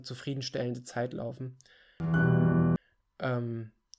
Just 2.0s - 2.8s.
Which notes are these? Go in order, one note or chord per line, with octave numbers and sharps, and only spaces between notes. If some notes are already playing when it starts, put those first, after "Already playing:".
Already playing: E2
B2 G3 F#6
E2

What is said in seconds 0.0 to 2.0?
zufriedenstellende Zeit laufen.